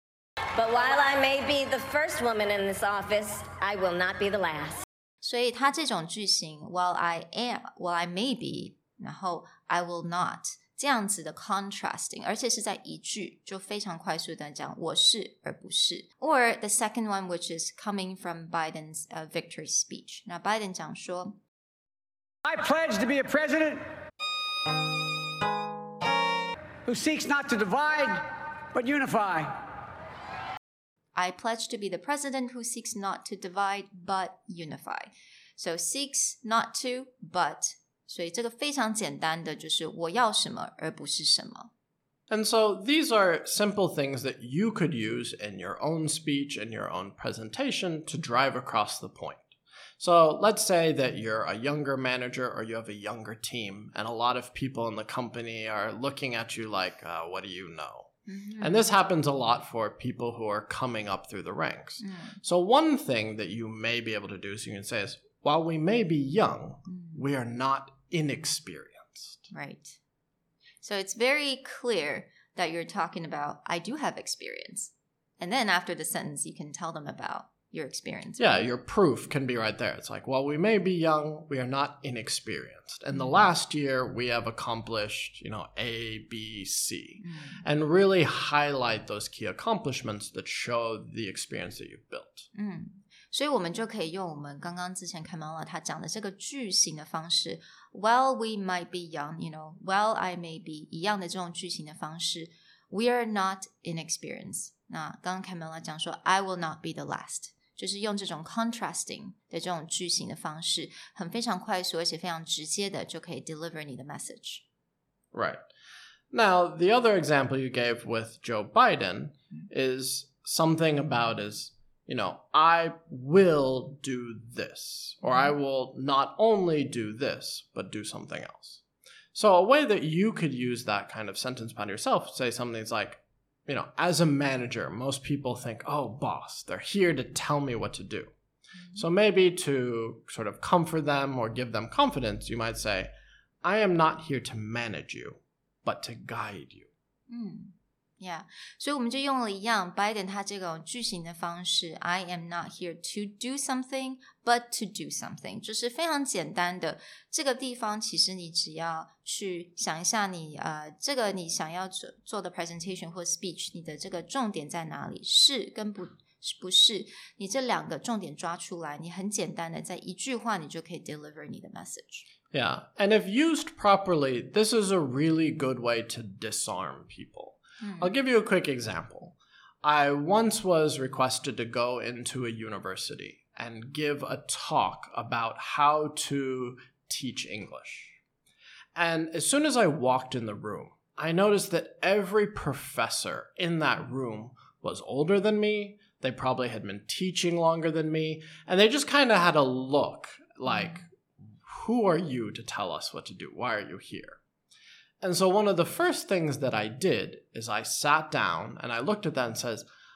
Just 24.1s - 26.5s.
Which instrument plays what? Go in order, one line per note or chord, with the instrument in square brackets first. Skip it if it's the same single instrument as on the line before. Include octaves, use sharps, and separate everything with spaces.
[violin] D#6
[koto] D#3 C4
G#3 B4
[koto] F3 C#4 [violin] A#4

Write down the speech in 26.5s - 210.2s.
who seeks not to divide but unify. I pledge to be the president who seeks not to divide but unify. So seeks not to, but 所以这个非常简单的就是我要什么，而不是什么。And so these are simple things that you could use in your own speech and your own presentation to drive across the point. So let's say that you're a younger manager or you have a younger team, and a lot of people in the company are looking at you like, uh, what do you know? Mm-hmm. And this happens a lot for people who are coming up through the ranks. Mm. So, one thing that you may be able to do, so you can say, is while we may be young, mm. we are not inexperienced. Right. So it's very clear that you're talking about, I do have experience. And then after the sentence, you can tell them about your experience. Yeah, your proof can be right there. It's like, well, we may be young, we are not inexperienced. And the mm-hmm. last year, we have accomplished, you know, A, B, C, mm. and really highlight those key accomplishments that show the experience that you've built. Mm. 所以，我们就可以用我们刚刚之前 Kamala 他讲的这个句型的方式。While we might be young, you know, while I may be 一样的这种句型的方式，We are not inexperienced. 那刚刚 Kamala 讲说，I will not be the last。就是用这种 contrasting 的这种句型的方式，很非常快速而且非常直接的就可以 deliver 你的 message。Right. Now, the other example you gave with Joe Biden is something about his you know, I will do this, or I mm-hmm. will not only do this, but do something else. So, a way that you could use that kind of sentence pattern yourself, say something that's like, you know, as a manager, most people think, oh, boss, they're here to tell me what to do. Mm-hmm. So, maybe to sort of comfort them or give them confidence, you might say, I am not here to manage you, but to guide you. Mm. Yeah，所以我们就用了一样 Biden 他这种句型的方式，I am not here to do something but to do something，就是非常简单的。这个地方其实你只要去想一下你，呃，这个你想要做做的 presentation 或 speech，你的这个重点在哪里？是跟不不是？你这两个重点抓出来，你很简单的在一句话你就可以 deliver 你的 message。Yeah, and if used properly, this is a really good way to disarm people. Mm. I'll give you a quick example. I once was requested to go into a university and give a talk about how to teach English. And as soon as I walked in the room, I noticed that every professor in that room was older than me. They probably had been teaching longer than me. And they just kind of had a look like, who are you to tell us what to do? Why are you here? And so one of the first things that I did is I sat down and I looked at that and says,